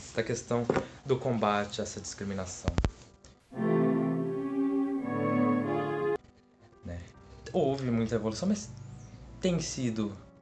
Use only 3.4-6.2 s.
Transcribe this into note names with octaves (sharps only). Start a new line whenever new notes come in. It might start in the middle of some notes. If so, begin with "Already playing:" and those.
C3 E3 A3 F4 G4
C#4 G4
A2 D3 B3 C#5
F4 G#4